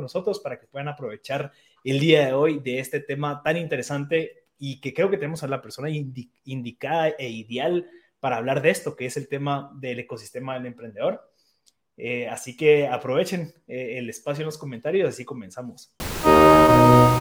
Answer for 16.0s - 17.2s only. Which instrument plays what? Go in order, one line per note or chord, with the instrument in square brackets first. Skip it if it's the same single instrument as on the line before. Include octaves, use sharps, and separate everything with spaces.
[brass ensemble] D#2 [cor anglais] D#4
[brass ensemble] B2 [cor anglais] D#4